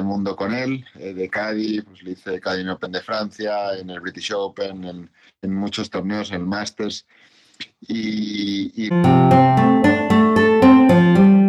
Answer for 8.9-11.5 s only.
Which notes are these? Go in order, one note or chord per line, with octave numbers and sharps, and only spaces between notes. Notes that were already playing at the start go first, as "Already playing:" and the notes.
Already playing: F3
C3
C4
A3
D4
A3
A4
C4
F3
G3